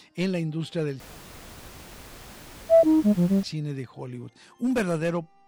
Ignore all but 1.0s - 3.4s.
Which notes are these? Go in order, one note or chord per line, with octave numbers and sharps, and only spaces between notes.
E5
D#4
G#3
F3
G3